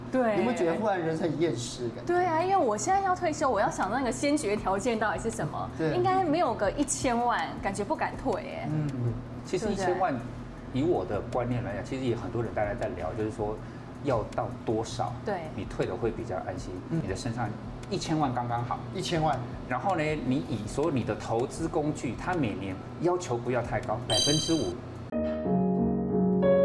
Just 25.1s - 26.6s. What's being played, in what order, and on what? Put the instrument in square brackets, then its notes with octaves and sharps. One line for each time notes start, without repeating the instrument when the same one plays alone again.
[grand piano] D#2 D#5
C#3 F#3
D#2
C#3 F#3
C#5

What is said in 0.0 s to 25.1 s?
对，你们觉得忽然人生很厌世感？对啊，因为我现在要退休，我要想那个先决条件到底是什么？对，应该没有个一千万，感觉不敢退哎。嗯，其实一千万。以我的观念来讲，其实也很多人大家在聊，就是说要到多少，对，你退了会比较安心。嗯、你的身上一千万刚刚好，一千万。然后呢，你以所有你的投资工具，它每年要求不要太高，百分之五，